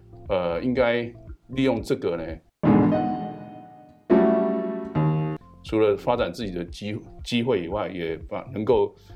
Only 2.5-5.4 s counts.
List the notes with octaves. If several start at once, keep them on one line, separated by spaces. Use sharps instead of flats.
A#1 E2 G#2 B2 D3 G#3
D#5 F#5
F#3 G3 A3 C#4 E4 F#4
D#2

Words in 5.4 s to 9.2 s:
除了发展自己的机机会以外，也把能够